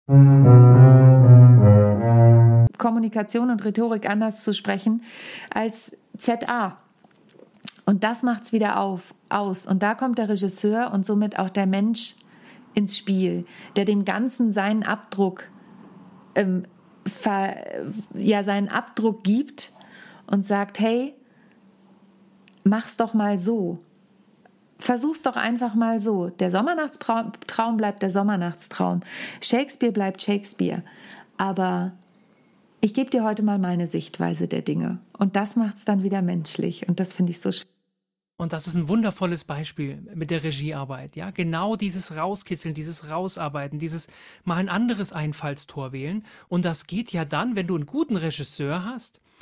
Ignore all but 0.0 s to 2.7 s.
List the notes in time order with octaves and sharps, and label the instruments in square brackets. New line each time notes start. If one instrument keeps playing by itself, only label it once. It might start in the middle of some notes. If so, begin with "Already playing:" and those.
[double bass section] C#3
B2
C3
B2
G#2
A#2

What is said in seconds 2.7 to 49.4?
Kommunikation und Rhetorik anders zu sprechen als ZA. Und das macht's wieder auf, aus. Und da kommt der Regisseur und somit auch der Mensch ins Spiel, der dem Ganzen seinen Abdruck, ähm, ver, ja, seinen Abdruck gibt und sagt, hey, mach's doch mal so. Versuch's doch einfach mal so. Der Sommernachtstraum bleibt der Sommernachtstraum. Shakespeare bleibt Shakespeare. Aber ich gebe dir heute mal meine Sichtweise der Dinge. Und das macht's dann wieder menschlich. Und das finde ich so schön. Und das ist ein wundervolles Beispiel mit der Regiearbeit. Ja, genau dieses Rauskitzeln, dieses Rausarbeiten, dieses mal ein anderes Einfallstor wählen. Und das geht ja dann, wenn du einen guten Regisseur hast,